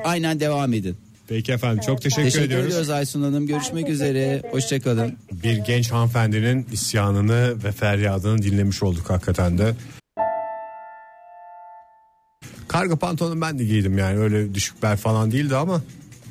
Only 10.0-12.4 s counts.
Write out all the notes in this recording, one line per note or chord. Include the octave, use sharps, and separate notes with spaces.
E5 F5 A5